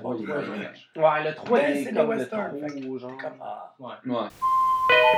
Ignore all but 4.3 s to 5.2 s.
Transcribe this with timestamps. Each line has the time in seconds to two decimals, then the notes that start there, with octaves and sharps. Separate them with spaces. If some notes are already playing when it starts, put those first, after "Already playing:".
4.42 C6
4.89 B4 D#5
5.03 A5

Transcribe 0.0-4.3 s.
3, il est. Ouais, le 3, Mais il c'est est le comme genre.